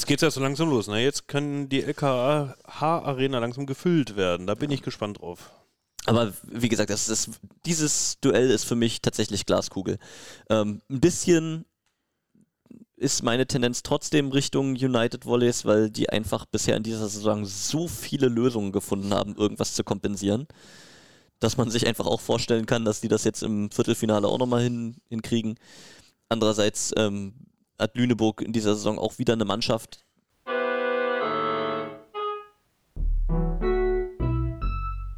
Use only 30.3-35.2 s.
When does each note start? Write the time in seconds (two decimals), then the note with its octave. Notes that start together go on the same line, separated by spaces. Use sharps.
30.47 B3 E4 G4 B4 C5
31.21 D#2 A2 G#4 A4 E5
32.15 G#4
32.97 D1
33.29 E3 F#3
33.61 A3 F#4 B6
34.20 B1 E4 E5
34.62 F#1 E6